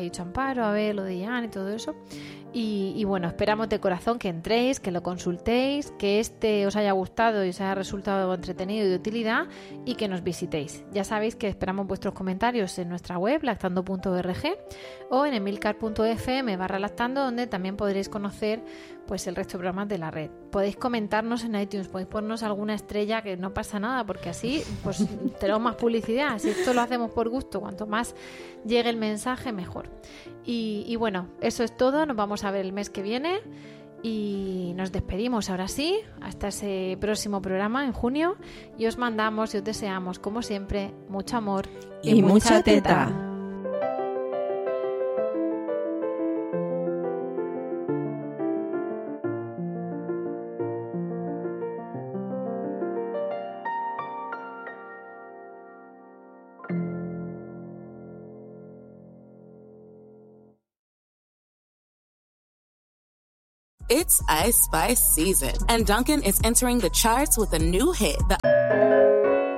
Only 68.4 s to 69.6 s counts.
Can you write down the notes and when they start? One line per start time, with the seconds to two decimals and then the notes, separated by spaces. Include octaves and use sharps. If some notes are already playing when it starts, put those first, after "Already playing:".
68.44 B2 D5 E5
68.70 G#3 C4 D#5
68.81 E5
68.91 C#5 D#5
68.97 G#3
69.24 C#4 F#4 B4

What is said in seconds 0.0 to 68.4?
dicho Amparo, a ver lo de Ian y todo eso. Y, bueno, esperamos de corazón que entréis, que lo consultéis, que este os haya gustado y os haya resultado entretenido y de utilidad y que nos visitéis. Ya sabéis que esperamos vuestros comentarios en nuestra web, lactando.org o en emilcar.fm barra lactando, donde también podréis conocer pues el resto de programas de la red. Podéis comentarnos en iTunes, podéis ponernos alguna estrella que no pasa nada, porque así pues tenemos más publicidad. Si esto lo hacemos por gusto, cuanto más llegue el mensaje, mejor. Y, bueno, eso es todo. Nos vamos a ver el mes que viene. Y nos despedimos ahora sí, hasta ese próximo programa en junio. Y os mandamos y os deseamos, como siempre, mucho amor y, mucha teta. It's Ice Spice season, and Duncan is entering the charts with a new hit, the